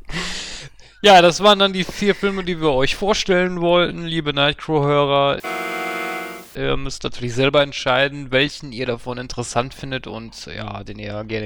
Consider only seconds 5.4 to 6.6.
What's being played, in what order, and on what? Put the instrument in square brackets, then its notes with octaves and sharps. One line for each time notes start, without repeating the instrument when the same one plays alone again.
[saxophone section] F3 F#3 A#3 B3 E4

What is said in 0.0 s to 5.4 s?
Ja, das waren dann die vier Filme, die wir euch vorstellen wollten, liebe Nightcrow-Hörer.